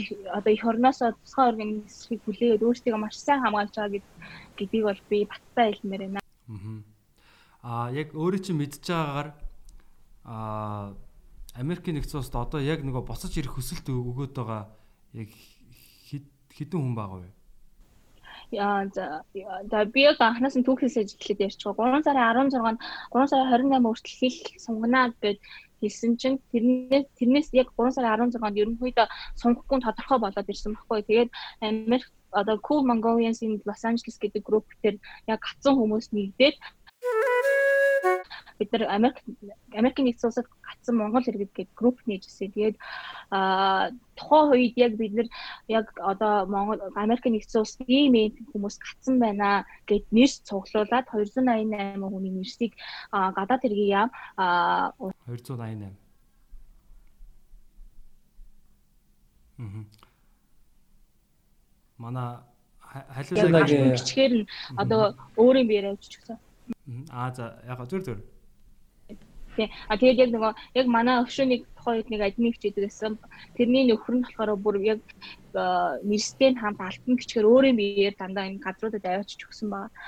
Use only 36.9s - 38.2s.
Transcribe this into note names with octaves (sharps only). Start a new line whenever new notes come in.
B4
A4
C#5
B4
C#5
F#4